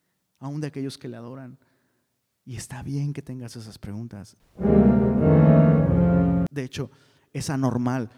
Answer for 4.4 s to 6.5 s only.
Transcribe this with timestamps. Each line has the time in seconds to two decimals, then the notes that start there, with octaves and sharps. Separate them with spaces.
4.62 D2 C3 E3 G3 G#3 A#3
5.20 F2 D#3 E3 A3 A#3 C#4
5.86 C2 F2 A2 C#3 F3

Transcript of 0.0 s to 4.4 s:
aún de aquellos que le adoran. Y está bien que tengas esas preguntas.